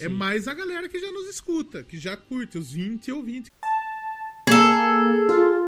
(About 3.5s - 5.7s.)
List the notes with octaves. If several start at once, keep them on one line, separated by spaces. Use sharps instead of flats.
A5
A#3 G#4 A4
F4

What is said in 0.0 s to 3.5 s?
É mais a galera que já nos escuta, que já curte os 20 ou 20